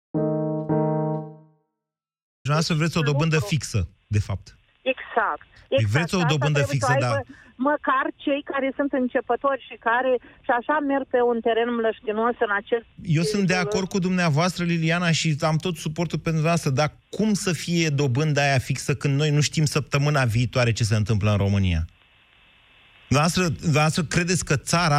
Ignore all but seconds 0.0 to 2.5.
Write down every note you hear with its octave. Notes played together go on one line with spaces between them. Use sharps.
D#3 A3 D#4
D#3 A3 D#4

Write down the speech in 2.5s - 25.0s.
dumneavoastră vreți o dobândă lucru. fixă, de fapt. Exact. Deci exact. vreți o Asta dobândă trebuie să fixă, aibă da. Măcar cei care sunt începători și care și așa merg pe un teren mlăștinos în acest... Eu sunt de acord cu dumneavoastră, Liliana, și am tot suportul pentru dumneavoastră, dar cum să fie dobânda aia fixă când noi nu știm săptămâna viitoare ce se întâmplă în România? Dumneavoastră, dumneavoastră credeți că țara